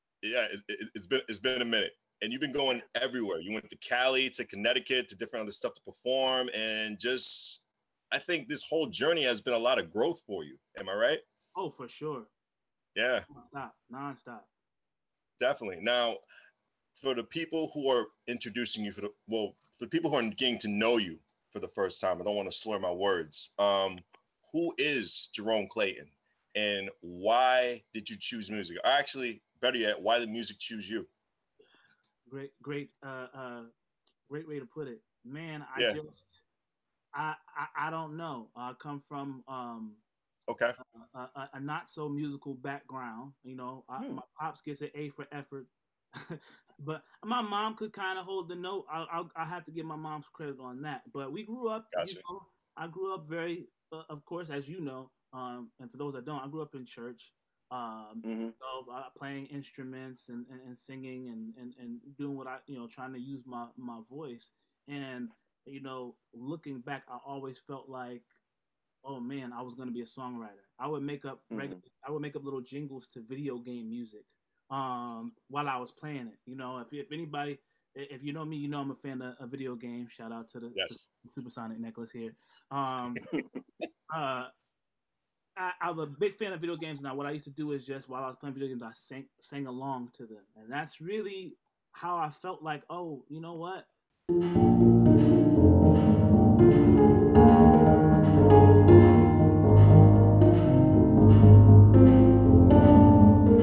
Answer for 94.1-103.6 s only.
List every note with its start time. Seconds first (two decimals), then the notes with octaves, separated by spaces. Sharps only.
94.29 F3
94.55 A#1
94.80 A#2
95.06 D3 D#4
95.31 F3
95.56 F1
95.82 D#3
96.07 G#2
96.33 A#1
96.59 D3 F4
96.84 D2
96.97 G#4
97.10 D2
97.35 D#2 G#4
97.60 D#3
97.73 A#4
97.86 D#3
98.12 G2
98.37 G1
98.50 G#4
98.62 G1
98.87 D#2 F4
99.13 D#3
99.39 D#3
99.64 G#1
99.90 D#3
100.16 D#3
100.41 F3 D#4
100.66 C3
100.92 D2
101.17 G#1
101.43 G#1
101.68 G#1
101.94 F3 C4
102.19 F3
102.45 F1
102.70 A#1 D4
102.96 G#2
103.21 G#2
103.46 A#3